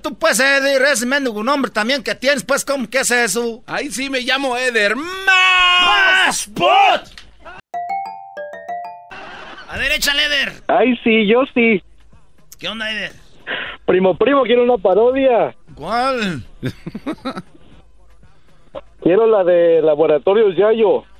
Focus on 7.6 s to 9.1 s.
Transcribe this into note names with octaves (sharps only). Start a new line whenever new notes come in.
F5
G5
A5
D5
E5
F5
A5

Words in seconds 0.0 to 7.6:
Tú, pues, Edir, ese mendigo nombre también que tienes, pues, ¿cómo que es eso? Ahí sí me llamo Eder. ¡Más bot!